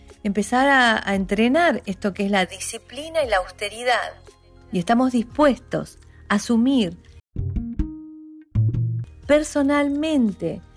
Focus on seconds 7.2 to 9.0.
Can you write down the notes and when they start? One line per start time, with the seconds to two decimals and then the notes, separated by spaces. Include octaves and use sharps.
7.36 F#2 C3
7.56 A#3
7.79 D#4
8.55 A2
8.74 A#2 E3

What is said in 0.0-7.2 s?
empezar a, entrenar esto que es la disciplina y la austeridad. Y estamos dispuestos a asumir